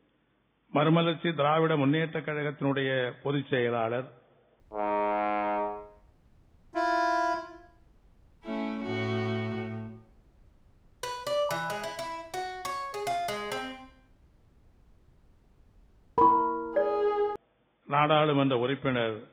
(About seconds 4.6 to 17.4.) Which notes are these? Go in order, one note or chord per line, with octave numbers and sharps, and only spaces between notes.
G#2
E4 F4
A3 C#4 E4
A2 F#4
A2
B4
D5
E3
G#3
E4
E4
F#4
C#5
G#4
F4
G#3
C4
E4 A#4 B5 C#6
G#4 D5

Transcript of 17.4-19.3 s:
நாடாளுமன்ற உறுப்பினர்